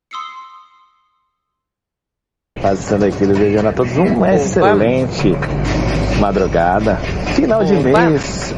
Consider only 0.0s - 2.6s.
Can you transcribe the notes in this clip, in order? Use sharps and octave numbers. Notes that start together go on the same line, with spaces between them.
C6 D#6 E6 C7 C#7